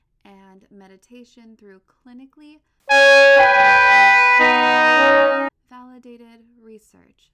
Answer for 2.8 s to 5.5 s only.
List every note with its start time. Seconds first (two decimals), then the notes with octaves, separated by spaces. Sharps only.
2.90 C#5 G#5
3.39 B4 G5
4.40 B3 D#4
4.97 C#4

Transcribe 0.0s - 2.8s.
and meditation through clinically